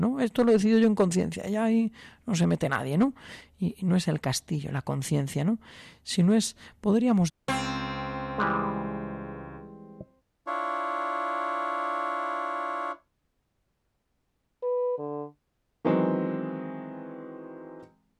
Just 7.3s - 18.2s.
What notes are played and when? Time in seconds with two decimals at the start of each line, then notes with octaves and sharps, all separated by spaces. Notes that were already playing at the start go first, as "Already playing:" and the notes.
7.48 C#2 C4
8.38 E3 G3 G#3
10.47 D4 E4 F4 C#5
14.63 B4
14.98 D3
15.85 D#3 E3 F#3 G#3 B3 C4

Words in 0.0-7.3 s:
¿no? Esto lo decido yo en conciencia, ya ahí no se mete nadie, ¿no? Y no es el castillo, la conciencia, ¿no? Sino es, podríamos